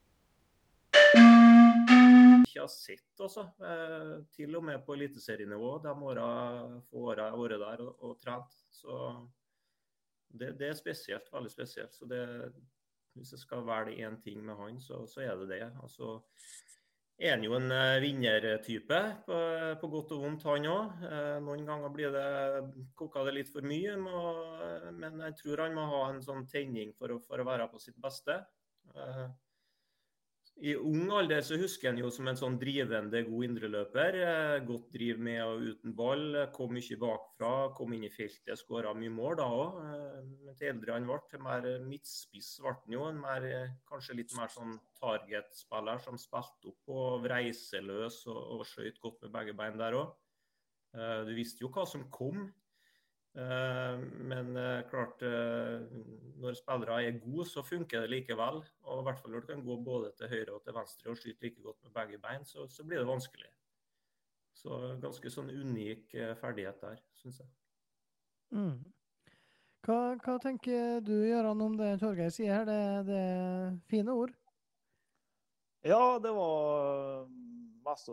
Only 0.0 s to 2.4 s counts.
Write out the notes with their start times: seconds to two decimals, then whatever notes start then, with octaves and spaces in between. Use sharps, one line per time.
0.94 D5
1.15 A#3
1.88 B3